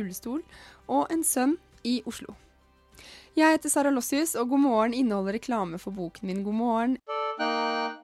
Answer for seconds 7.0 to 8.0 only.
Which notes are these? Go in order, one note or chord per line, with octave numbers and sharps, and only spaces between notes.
A4 D5
A#3 D#4 G5 F#6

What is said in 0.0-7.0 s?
rullestol, og en sønn i Oslo. Jeg heter Sara Lossius, og God morgen inneholder reklame for boken min God morgen,